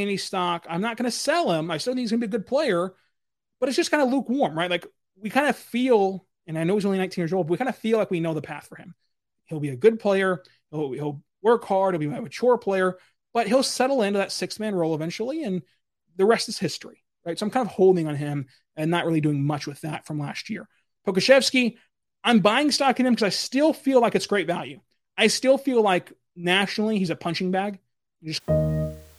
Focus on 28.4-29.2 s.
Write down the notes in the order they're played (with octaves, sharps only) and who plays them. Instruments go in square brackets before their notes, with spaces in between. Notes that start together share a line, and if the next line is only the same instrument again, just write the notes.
[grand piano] D#2 D#5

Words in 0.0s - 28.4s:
any stock. I'm not going to sell him. I still think he's going to be a good player, but it's just kind of lukewarm, right? Like we kind of feel, and I know he's only 19 years old, but we kind of feel like we know the path for him. He'll be a good player. He'll, he'll work hard. He'll be a mature player, but he'll settle into that six man role eventually, and the rest is history, right? So I'm kind of holding on him and not really doing much with that from last year. Pokusevski, I'm buying stock in him because I still feel like it's great value. I still feel like nationally he's a punching bag just